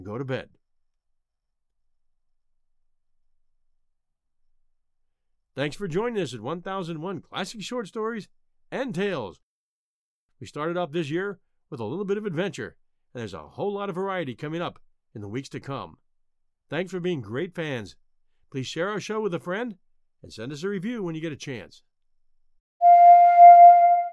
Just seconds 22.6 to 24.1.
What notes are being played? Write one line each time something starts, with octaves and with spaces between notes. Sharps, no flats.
F5